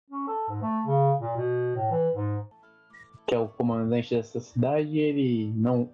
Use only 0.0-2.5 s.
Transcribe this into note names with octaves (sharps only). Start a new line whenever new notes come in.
C#4
A4
G#2
A3
C#3
A#2
B2
A2
E3
G#2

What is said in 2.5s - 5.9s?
que é o comandante dessa cidade, ele não.